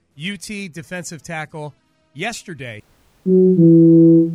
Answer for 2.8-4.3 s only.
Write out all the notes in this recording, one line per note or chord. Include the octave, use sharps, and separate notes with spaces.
F#3
E3